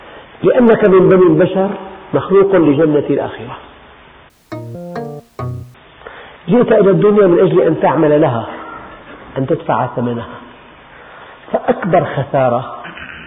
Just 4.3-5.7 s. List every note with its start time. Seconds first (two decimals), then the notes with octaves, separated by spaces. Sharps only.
4.52 A#2 D#4
4.75 F3
4.96 D3 A#3
5.39 F#2 B2